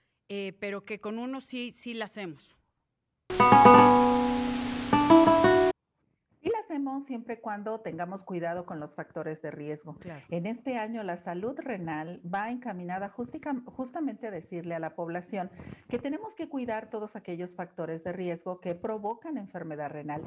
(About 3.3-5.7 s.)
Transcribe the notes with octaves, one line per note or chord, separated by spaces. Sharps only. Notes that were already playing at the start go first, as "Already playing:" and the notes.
Already playing: F#4
B3
C#4
B3
C#4 D4
D4
E4
E4
F#4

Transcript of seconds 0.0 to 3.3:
eh, pero que con uno sí, sí hacemos.